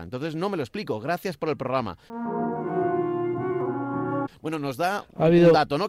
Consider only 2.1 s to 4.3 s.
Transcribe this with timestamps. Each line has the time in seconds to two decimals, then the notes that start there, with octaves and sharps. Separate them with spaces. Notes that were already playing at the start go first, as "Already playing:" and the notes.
Already playing: A#3
2.25 F3 G#3
2.38 D#3 F#3
2.53 D#3 F#4
2.61 F4
2.67 F3 F#4
2.80 B2 D#3 F4
3.33 C#3
3.37 B2 F#4
3.51 F4
3.61 B3
3.66 C#4
3.93 B2 D#3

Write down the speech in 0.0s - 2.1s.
Entonces no me lo explico. Gracias por el programa.